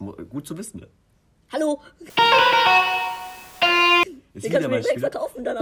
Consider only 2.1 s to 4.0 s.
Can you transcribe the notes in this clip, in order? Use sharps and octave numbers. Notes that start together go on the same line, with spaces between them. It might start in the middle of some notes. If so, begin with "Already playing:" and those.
A#4
C5
B4
A#4
F#4
F4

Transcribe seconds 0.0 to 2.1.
Mu- Gut zu wissen. Ne? Hallo!